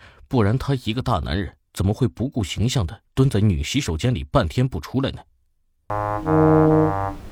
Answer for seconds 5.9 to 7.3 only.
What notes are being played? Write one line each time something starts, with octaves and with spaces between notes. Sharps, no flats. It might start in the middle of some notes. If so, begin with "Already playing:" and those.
Already playing: G#2
F#2 D#3
G2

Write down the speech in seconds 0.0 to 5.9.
不然他一个大男人怎么会不顾形象的蹲在女洗手间里半天不出来呢？